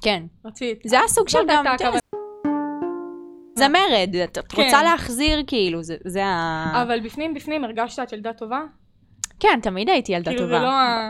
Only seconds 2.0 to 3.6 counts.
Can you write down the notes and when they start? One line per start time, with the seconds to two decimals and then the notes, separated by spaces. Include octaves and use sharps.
2.13 G#4
2.45 D4
2.82 F4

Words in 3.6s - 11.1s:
זה מרד, את את כן. רוצה להחזיר כאילו, זה, זה ה... אבל בפנים בפנים הרגשת את ילדה טובה? כן, תמיד הייתי ילדה כאילו, זה טובה.